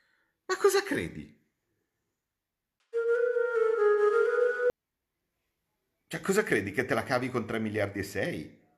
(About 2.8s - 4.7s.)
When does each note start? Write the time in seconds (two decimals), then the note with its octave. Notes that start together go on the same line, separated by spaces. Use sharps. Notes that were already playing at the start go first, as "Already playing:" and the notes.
2.94 A#4
3.07 A#4
3.15 B4
3.31 B4
3.35 A#4
3.56 A4
3.77 G#4
3.98 G#4
4.11 A#4
4.26 B4
4.40 B4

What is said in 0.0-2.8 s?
ma cosa credi?